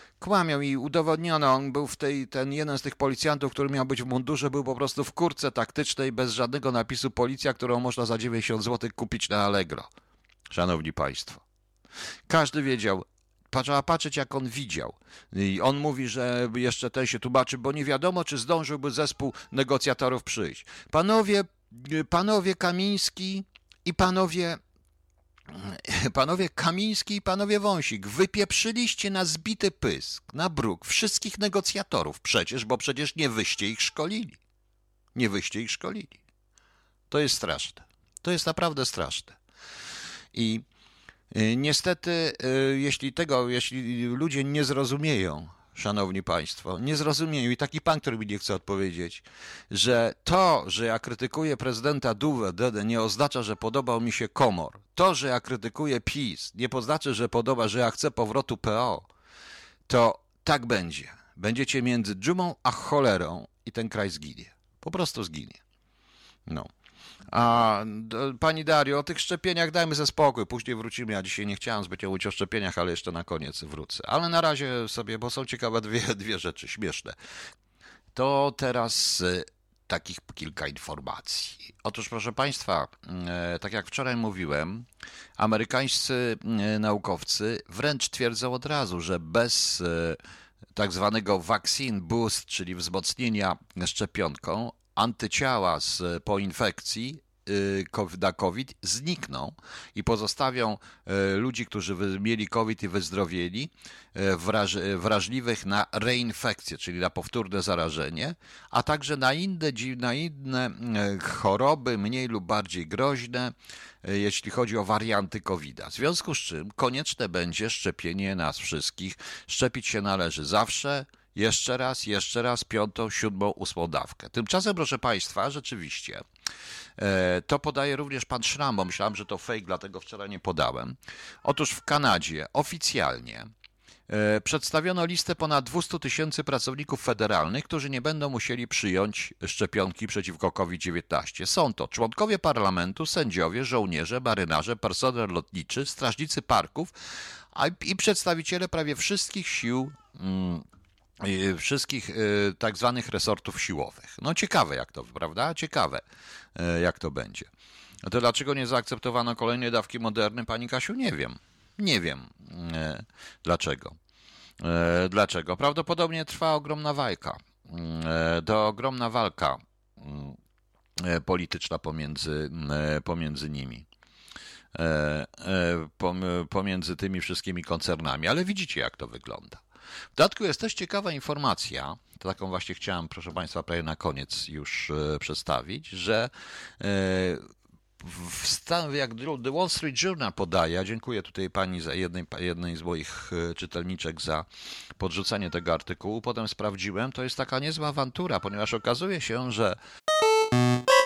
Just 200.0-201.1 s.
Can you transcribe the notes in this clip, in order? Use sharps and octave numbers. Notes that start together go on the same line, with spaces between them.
D#5
A4
B2
C5 C#5 B5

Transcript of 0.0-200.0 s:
Kłamią i udowodniono, on był w tej, ten jeden z tych policjantów, który miał być w mundurze, był po prostu w kurce taktycznej, bez żadnego napisu policja, którą można za 90 zł kupić na Allegro. Szanowni Państwo. Każdy wiedział, trzeba patrzeć, jak on widział. I on mówi, że jeszcze ten się tłumaczy, bo nie wiadomo, czy zdążyłby zespół negocjatorów przyjść. Panowie, panowie Kamiński i panowie Panowie Kamiński i panowie Wąsik, wypieprzyliście na zbity pysk, na bruk wszystkich negocjatorów przecież, bo przecież nie wyście ich szkolili. Nie wyście ich szkolili. To jest straszne. To jest naprawdę straszne. I niestety, y, jeśli tego, jeśli ludzie nie zrozumieją, szanowni państwo, nie zrozumieją i taki pan, który mi nie chce odpowiedzieć, że to, że ja krytykuję prezydenta Duwę, Dede, nie oznacza, że podobał mi się komor. To, że ja krytykuję PiS, nie oznacza, że podoba, że ja chcę powrotu PO, to tak będzie. Będziecie między dżumą a cholerą i ten kraj zginie. Po prostu zginie. No. A pani Dario, o tych szczepieniach dajmy ze spokój, później wrócimy. Ja dzisiaj nie chciałem zbytnio mówić o szczepieniach, ale jeszcze na koniec wrócę. Ale na razie sobie, bo są ciekawe dwie, dwie rzeczy śmieszne. To teraz y, takich kilka informacji. Otóż, proszę Państwa, y, tak jak wczoraj mówiłem, amerykańscy y, naukowcy wręcz twierdzą od razu, że bez tak zwanego vaccine boost, czyli wzmocnienia szczepionką, antyciała z, po infekcji na COVID znikną i pozostawią ludzi, którzy mieli COVID i wyzdrowieli, wraż, wrażliwych na reinfekcję, czyli na powtórne zarażenie, a także na inne, na inne choroby, mniej lub bardziej groźne, jeśli chodzi o warianty COVID-a. W związku z czym konieczne będzie szczepienie nas wszystkich. Szczepić się należy zawsze, jeszcze raz, jeszcze raz, piątą, siódmą, ósmą dawkę. Tymczasem, proszę Państwa, rzeczywiście, e, to podaje również pan Szram, bo myślałem, że to fake, dlatego wczoraj nie podałem. Otóż w Kanadzie oficjalnie e, przedstawiono listę ponad 200 tysięcy pracowników federalnych, którzy nie będą musieli przyjąć szczepionki przeciwko COVID-19. Są to członkowie parlamentu, sędziowie, żołnierze, marynarze, personel lotniczy, strażnicy parków i przedstawiciele prawie wszystkich sił mm, wszystkich y, tak zwanych resortów siłowych. No ciekawe jak to, prawda? Ciekawe y, jak to będzie. To dlaczego nie zaakceptowano kolejnej dawki moderny, pani Kasiu? Nie wiem. Nie wiem y, dlaczego. Dlaczego? Prawdopodobnie trwa ogromna walka. To ogromna walka polityczna pomiędzy, pomiędzy nimi. Pomiędzy tymi wszystkimi koncernami, ale widzicie, jak to wygląda. W dodatku jest też ciekawa informacja, to taką właśnie chciałem, proszę Państwa, prawie na koniec już e, przedstawić, że e, w stan, jak The Wall Street Journal podaje, dziękuję tutaj pani za jednej, jednej z moich e, czytelniczek za podrzucenie tego artykułu, potem sprawdziłem, to jest taka niezła awantura, ponieważ okazuje się, że